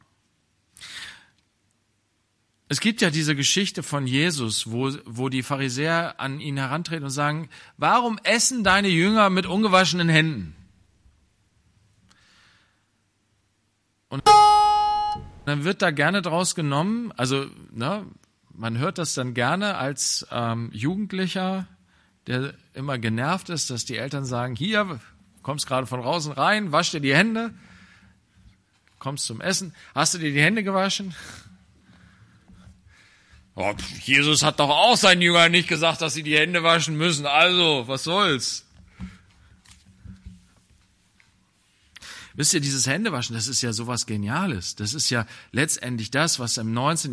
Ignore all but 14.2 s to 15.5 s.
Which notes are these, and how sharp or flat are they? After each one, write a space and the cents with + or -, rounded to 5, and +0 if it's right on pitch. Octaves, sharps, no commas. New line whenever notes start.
G#4 +10